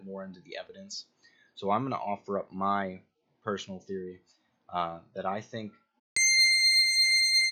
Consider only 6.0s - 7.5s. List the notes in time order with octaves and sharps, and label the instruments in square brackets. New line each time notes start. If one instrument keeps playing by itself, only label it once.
[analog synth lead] C7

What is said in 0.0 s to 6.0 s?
more into the evidence. So I'm going to offer up my personal theory uh, that I think